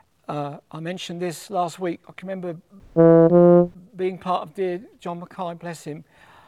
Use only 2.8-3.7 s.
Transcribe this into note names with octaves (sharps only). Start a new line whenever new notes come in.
E3
F3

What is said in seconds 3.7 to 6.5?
being part of dear John Mackay, bless him.